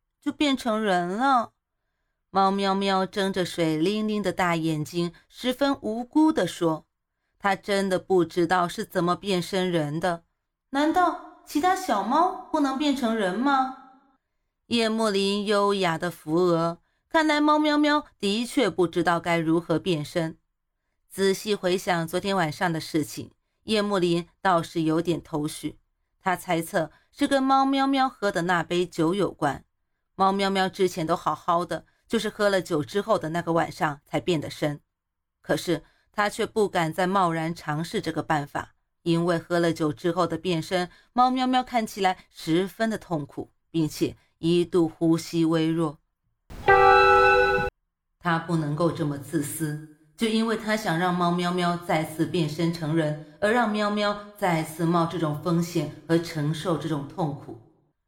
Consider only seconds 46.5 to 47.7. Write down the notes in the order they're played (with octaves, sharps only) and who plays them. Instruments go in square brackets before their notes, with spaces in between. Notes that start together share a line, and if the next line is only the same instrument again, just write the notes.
[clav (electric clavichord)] G4 [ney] B4 [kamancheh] G#5 E6